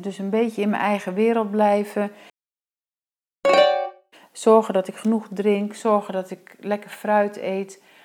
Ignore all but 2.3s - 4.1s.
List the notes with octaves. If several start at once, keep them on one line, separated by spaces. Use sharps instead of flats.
F#4 C#5 D5 G5